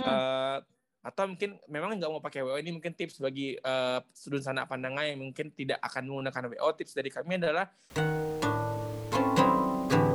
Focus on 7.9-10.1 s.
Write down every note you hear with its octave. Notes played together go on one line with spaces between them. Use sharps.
D#3 F#5
A2 D4
C4 C#4 E4 F4 A4
F#3 G3 C4 D#4 E4
A2 D3 E3 G4 G#4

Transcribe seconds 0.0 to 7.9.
uh, atau mungkin memang nggak mau pakai WO ini mungkin tips bagi uh, sudut sana pandangan yang mungkin tidak akan menggunakan WO tips dari kami adalah